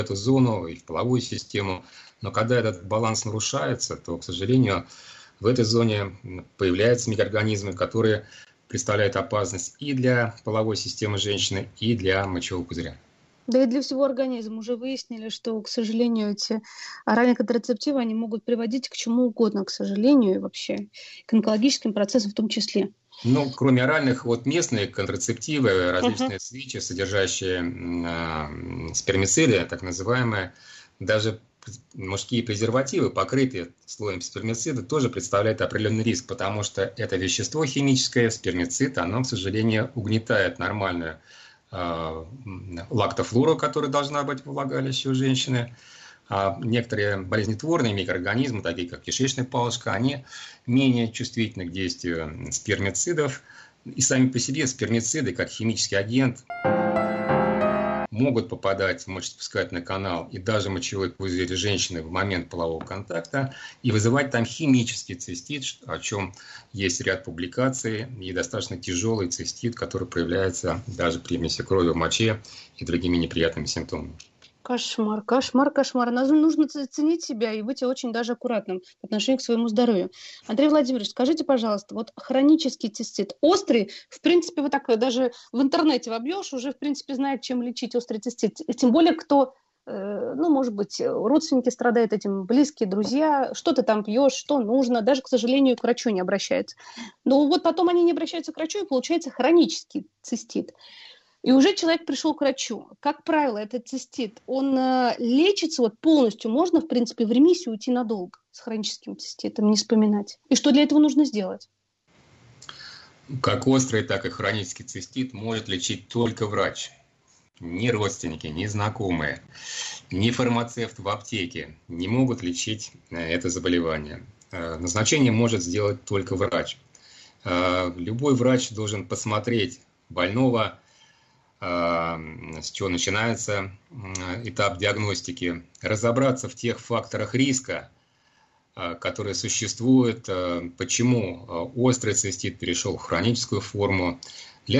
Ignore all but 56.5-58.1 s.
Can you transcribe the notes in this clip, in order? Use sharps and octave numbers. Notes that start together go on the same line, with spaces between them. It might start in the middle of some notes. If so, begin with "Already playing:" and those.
Already playing: F5
A2 F3 G#3 C4
E5
D2 C3 F3 G#3 C4
D#5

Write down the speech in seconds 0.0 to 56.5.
эту зону, и в половую систему. Но когда этот баланс нарушается, то, к сожалению, в этой зоне появляются микроорганизмы, которые представляют опасность и для половой системы женщины, и для мочевого пузыря. Да и для всего организма. Уже выяснили, что, к сожалению, эти оральные контрацептивы, они могут приводить к чему угодно, к сожалению, и вообще к онкологическим процессам в том числе. Ну, кроме оральных, вот местные контрацептивы, различные uh-huh. свечи, содержащие э, спермициды, так называемые, даже мужские презервативы, покрытые слоем спермицида, тоже представляют определенный риск, потому что это вещество химическое, спермицид, оно, к сожалению, угнетает нормальную э, лактофлору, которая должна быть в влагалище у женщины, а некоторые болезнетворные микроорганизмы, такие как кишечная палочка, они менее чувствительны к действию спермицидов. И сами по себе спермициды, как химический агент,